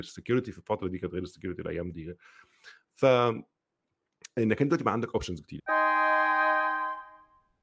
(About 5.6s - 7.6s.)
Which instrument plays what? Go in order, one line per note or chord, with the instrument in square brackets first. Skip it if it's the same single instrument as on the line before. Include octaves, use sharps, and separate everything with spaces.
[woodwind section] D#4 D#5 G5 G#5 C6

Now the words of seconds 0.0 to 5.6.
ال security في الفترة دي كانت غير ال security الأيام دي. ف إنك أنت دلوقتي بقى عندك options كتير.